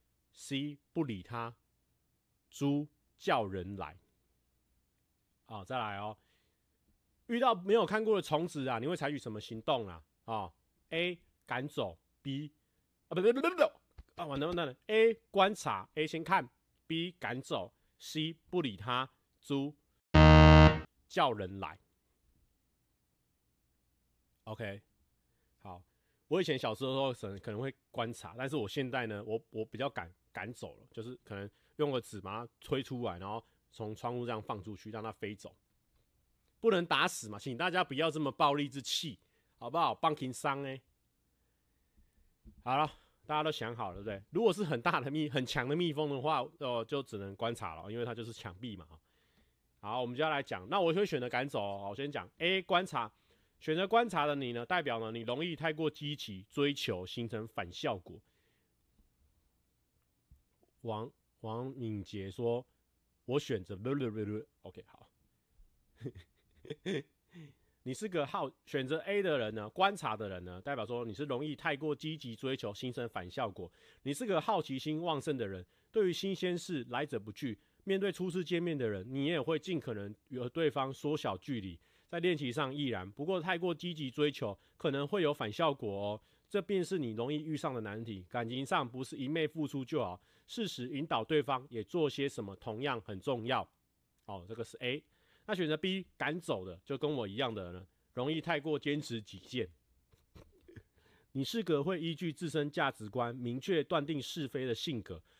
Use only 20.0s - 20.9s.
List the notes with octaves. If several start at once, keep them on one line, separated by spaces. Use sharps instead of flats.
D#2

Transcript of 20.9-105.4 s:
叫人来。OK，好，我以前小时候可能可能会观察，但是我现在呢，我我比较赶。赶走了，就是可能用个纸把它推出来，然后从窗户这样放出去，让它飞走。不能打死嘛，请大家不要这么暴力之气，好不好？棒情商哎，好了，大家都想好了，对不对？如果是很大的蜜、很强的蜜蜂的话，哦，就只能观察了，因为它就是墙壁嘛。好，我们就要来讲，那我会选择赶走。我先讲 A 观察，选择观察的你呢，代表呢你容易太过积极追求，形成反效果。王王敏杰说：“我选择 OK 好，你是个好选择 A 的人呢，观察的人呢，代表说你是容易太过积极追求，形成反效果。你是个好奇心旺盛的人，对于新鲜事来者不拒。面对初次见面的人，你也会尽可能与对方缩小距离。在恋情上亦然，不过太过积极追求可能会有反效果哦。”这便是你容易遇上的难题。感情上不是一昧付出就好，适时引导对方也做些什么，同样很重要。哦，这个是 A。那选择 B 赶走的，就跟我一样的人呢，容易太过坚持己见。你是个会依据自身价值观明确断定是非的性格，